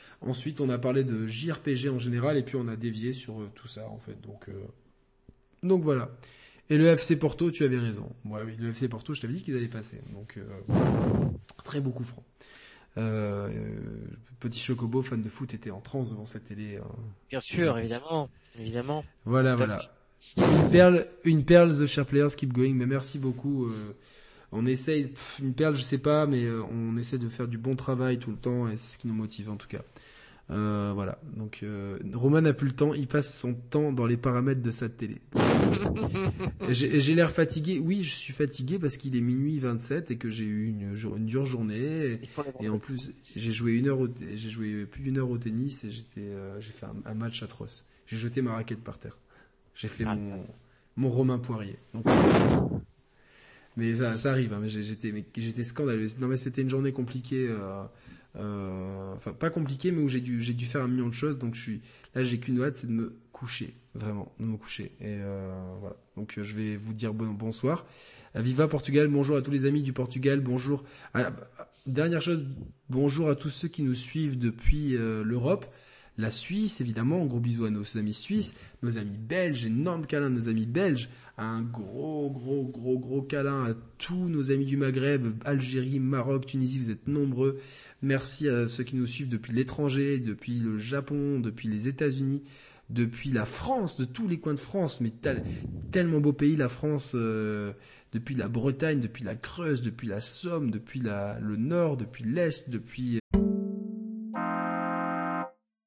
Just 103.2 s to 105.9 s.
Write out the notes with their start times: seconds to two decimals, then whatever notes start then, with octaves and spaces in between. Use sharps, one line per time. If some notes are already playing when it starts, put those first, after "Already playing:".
103.34 G3 A3
104.35 F3 C4 D#4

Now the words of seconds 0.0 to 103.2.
Ensuite, on a parlé de JRPG en général, et puis on a dévié sur euh, tout ça, en fait. Donc, euh... donc voilà. Et le FC Porto, tu avais raison. Ouais, oui, le FC Porto, je t'avais dit qu'ils allaient passer. Donc, euh, très beau coup franc. Euh, petit Chocobo, fan de foot, était en transe devant cette télé. Hein. Bien sûr, évidemment, évidemment. Voilà, voilà. Une perle, une perle, The Sharp Players, keep going. Mais merci beaucoup. Euh, on essaye, une perle, je sais pas, mais euh, on essaie de faire du bon travail tout le temps et c'est ce qui nous motive en tout cas. Euh, voilà. Donc euh, Roman n'a plus le temps, il passe son temps dans les paramètres de sa télé. j'ai l'air fatigué. Oui, je suis fatigué parce qu'il est minuit 27 et que j'ai eu une, une, dure journée et, en plus j'ai joué une heure, j'ai joué plus d'une heure au tennis et j'étais, euh, j'ai fait un, match atroce. J'ai jeté ma raquette par terre. J'ai fait ah, mon, mon Romain Poirier. Donc, mais ça, ça arrive. Hein, j'étais scandaleux. Non, mais c'était une journée compliquée. Euh, euh, enfin, pas compliquée, mais où j'ai dû, faire un million de choses. Donc, je suis là, j'ai qu'une hâte, c'est de me coucher, vraiment, de me coucher. Et euh, voilà. Donc, je vais vous dire bon, bonsoir. Viva Portugal. Bonjour à tous les amis du Portugal. Bonjour. dernière chose, bonjour à tous ceux qui nous suivent depuis euh, l'Europe la Suisse, évidemment, gros bisous à nos amis suisses, nos amis belges, énorme câlin à nos amis belges, un gros, gros, gros, gros câlin à tous nos amis du Maghreb, Algérie, Maroc, Tunisie, vous êtes nombreux. Merci à ceux qui nous suivent depuis l'étranger, depuis le Japon, depuis les États-Unis, depuis la France, de tous les coins de France, mais tellement beau pays la France, euh, depuis la Bretagne, depuis la Creuse, depuis la Somme, depuis le Nord, depuis l'Est, depuis